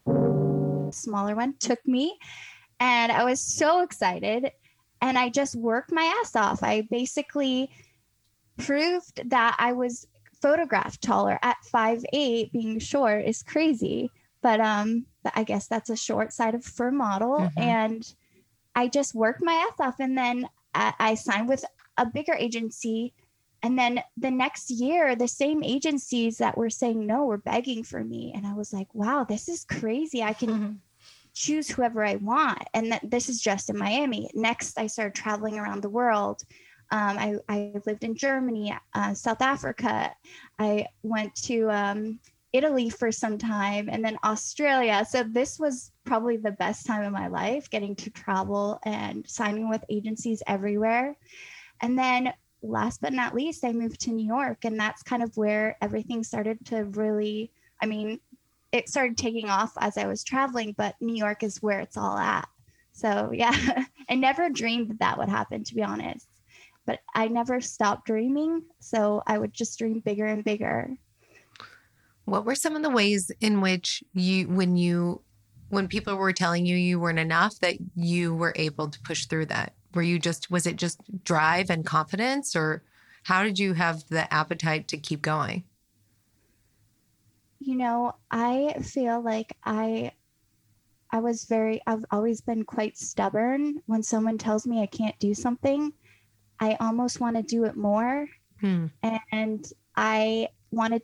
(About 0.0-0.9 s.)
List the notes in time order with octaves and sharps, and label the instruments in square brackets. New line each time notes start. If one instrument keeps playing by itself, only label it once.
[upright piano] E2 D3 G3 A#3 C#4